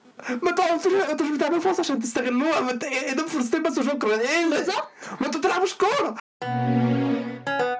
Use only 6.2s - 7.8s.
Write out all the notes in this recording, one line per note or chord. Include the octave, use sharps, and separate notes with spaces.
B2 A#3 B3 C#4
C#4
B3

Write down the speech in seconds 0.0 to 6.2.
ما تقعدوش أنتوا مش بتعملوا فرص عشان تستغلوها. ما أنت إيه ده فرصتين بس وشكرا. إيه بالظبط. ما أنتوا بتلعبوش كورة.